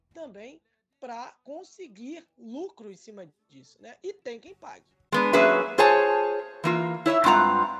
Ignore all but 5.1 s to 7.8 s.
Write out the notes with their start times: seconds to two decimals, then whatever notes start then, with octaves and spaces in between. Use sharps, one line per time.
5.12 G#3 B3 D4
5.33 F#3 A#3 C#4 G#4 B4 E5
5.78 F4 G#4 C5 C#5 G#5 A5
6.64 E3 A#3 F4
7.06 E4 C#5 D#5 E5
7.24 G2 G#3 C4 F4 F#5 A#5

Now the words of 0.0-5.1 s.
também para conseguir lucro em cima disso, né? E tem quem pague.